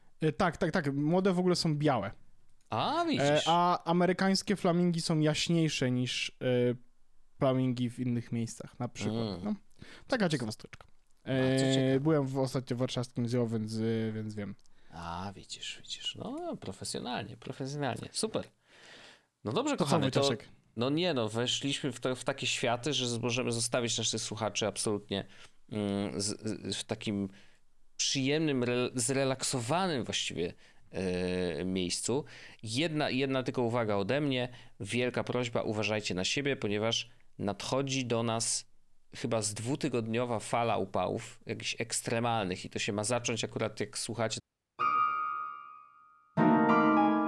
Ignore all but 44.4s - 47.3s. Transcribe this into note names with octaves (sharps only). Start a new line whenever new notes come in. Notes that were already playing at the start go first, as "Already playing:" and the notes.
D6 D#6 F6 C#7 D7
A3 A#3 C4 D#4 F#4 A#4
B5 C6 D6 F6
G#5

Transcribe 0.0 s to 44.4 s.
E, Tak, tak, tak. Młode w ogóle są białe. A, widzisz. E, a amerykańskie flamingi są jaśniejsze niż e, flamingi w innych miejscach, na przykład. Mm. No. Taka ciekawosteczka. E, byłem w ostatnio w warszawskim zoo, więc, więc wiem. A, widzisz, widzisz. No, profesjonalnie, profesjonalnie. Super. No dobrze, To kochany, to... No nie no, weszliśmy w, to, w takie światy, że możemy zostawić naszych słuchaczy absolutnie z, z, w takim przyjemnym, re, zrelaksowanym właściwie e, miejscu. Jedna, jedna tylko uwaga ode mnie, wielka prośba, uważajcie na siebie, ponieważ nadchodzi do nas chyba z dwutygodniowa fala upałów, jakichś ekstremalnych i to się ma zacząć akurat jak słuchacie